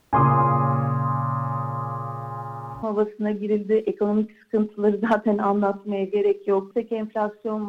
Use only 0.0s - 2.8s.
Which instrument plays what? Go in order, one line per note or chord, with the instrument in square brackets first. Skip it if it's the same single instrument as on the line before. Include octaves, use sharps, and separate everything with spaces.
[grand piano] A#2 C#3 [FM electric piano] G#5 C6 D#6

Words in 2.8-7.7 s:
havasına girildi. Ekonomik sıkıntıları zaten anlatmaya gerek yok. Tek enflasyon